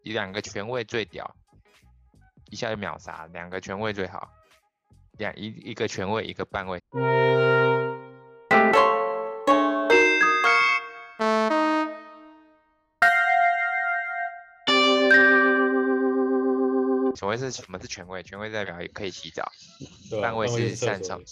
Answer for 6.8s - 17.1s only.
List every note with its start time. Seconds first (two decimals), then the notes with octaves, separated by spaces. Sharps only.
6.95 C3 A#4
8.51 G#3 A3 C4 G4 B6
8.73 F3 A4 C#5 C6
9.47 G#3 A3 D4 C#5
9.90 D#4 F#4 A#4 G6 C7 E7
10.21 D#6 G#6
10.44 A#3 C#6 F6 C#7
11.20 A3
11.50 D#4
13.02 F5 F#5 F6 G6 A#6 C7
14.68 C4 G4 D5
15.11 G6 A#6